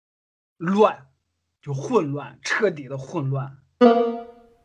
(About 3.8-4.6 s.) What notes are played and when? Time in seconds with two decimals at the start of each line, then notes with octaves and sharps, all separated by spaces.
3.81 B3
3.85 A#3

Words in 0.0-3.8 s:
乱，就混乱，彻底的混乱，